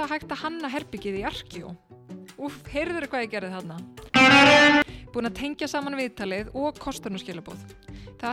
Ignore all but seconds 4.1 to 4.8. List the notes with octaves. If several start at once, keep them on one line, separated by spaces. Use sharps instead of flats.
C4
C#4
D4